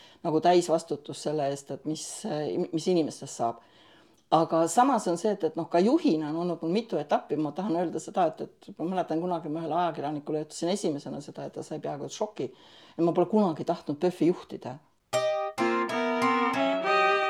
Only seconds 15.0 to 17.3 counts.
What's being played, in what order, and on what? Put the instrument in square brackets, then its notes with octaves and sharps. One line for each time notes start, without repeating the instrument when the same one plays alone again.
[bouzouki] G4 D#5
[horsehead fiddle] A#3 F4 [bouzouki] C4
[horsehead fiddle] B3 A#4 [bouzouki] E4
[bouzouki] C4
[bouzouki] F#3 [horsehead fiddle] C#4 E5
[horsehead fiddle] G4 D#5